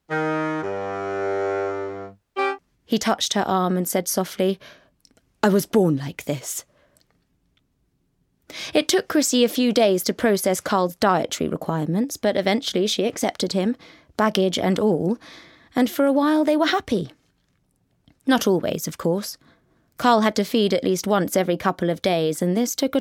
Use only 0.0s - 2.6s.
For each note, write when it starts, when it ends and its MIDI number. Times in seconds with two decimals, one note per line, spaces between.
0.11 0.60 51
0.62 2.06 43
2.37 2.50 61
2.37 2.50 67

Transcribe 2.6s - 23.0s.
He touched her arm and said softly, I was born like this. It took Chrissy a few days to process Carl's dietary requirements, but eventually she accepted him, baggage and all, and for a while they were happy. Not always, of course. Carl had to feed at least once every couple of days, and this took a